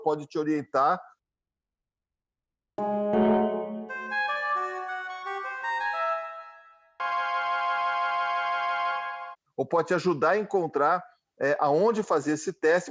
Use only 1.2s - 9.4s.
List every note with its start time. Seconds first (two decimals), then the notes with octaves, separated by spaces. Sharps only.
2.78 G#3
3.13 F#3 A3
3.89 C5
4.11 G#5
4.28 D5
4.56 F#4
4.88 F#5
5.09 C#6
5.26 G4
5.44 C5
5.64 A#5
5.80 G#5
5.93 E5
7.00 C5 F5 G#5 C6 C#6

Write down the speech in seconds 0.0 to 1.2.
pode te orientar,